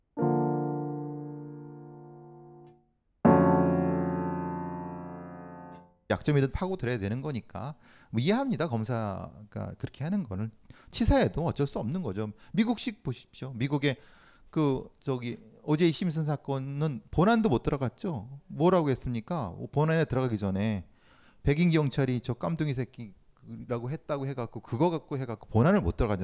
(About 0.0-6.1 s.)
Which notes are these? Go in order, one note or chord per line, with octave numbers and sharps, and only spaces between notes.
D3 F3 A#3 D4
F2 D3 F#3 A3 C#4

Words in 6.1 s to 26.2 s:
약점이든 파고 들어야 되는 거니까 뭐 이해합니다. 검사가 그렇게 하는 거는 치사해도 어쩔 수 없는 거죠. 미국식 보십시오. 미국의 그 저기 오제이 심슨 사건은 본안도 못 들어갔죠. 뭐라고 했습니까? 본안에 들어가기 전에 백인 경찰이 저 깜둥이 새끼라고 했다고 해갖고 그거 갖고 해갖고 본안을 못 들어가지